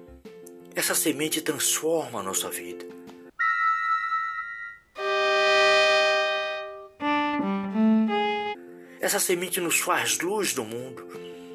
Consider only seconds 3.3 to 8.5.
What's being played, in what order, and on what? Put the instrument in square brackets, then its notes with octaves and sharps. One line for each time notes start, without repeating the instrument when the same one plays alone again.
[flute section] E6 [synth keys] F6 A#6 B6
[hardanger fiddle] G4 D#5
[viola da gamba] D4
G3
A3
G#4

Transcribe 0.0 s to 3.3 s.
essa semente transforma a nossa vida.